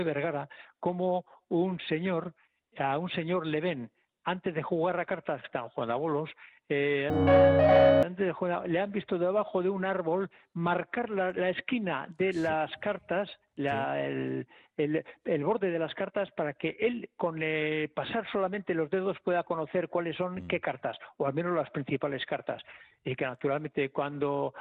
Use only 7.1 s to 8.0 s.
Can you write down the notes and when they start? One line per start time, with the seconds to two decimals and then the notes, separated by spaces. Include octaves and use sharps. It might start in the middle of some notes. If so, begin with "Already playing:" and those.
Already playing: F#2 D#3 F#5
7.27 C#5 F#5
7.59 D#5
7.68 C#5 F#5